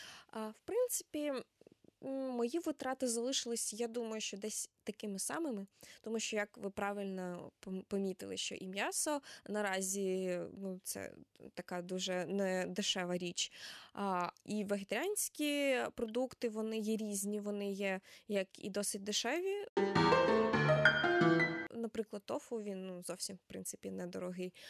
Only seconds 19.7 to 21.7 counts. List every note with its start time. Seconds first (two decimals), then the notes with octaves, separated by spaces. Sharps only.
19.77 G3
19.95 E2
20.12 C5
20.28 A3
20.53 D2
20.68 D#5
20.85 G6
21.04 F4
21.21 E3
21.40 B6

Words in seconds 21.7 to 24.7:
Наприклад, тофу він ну, зовсім в принципі недорогий.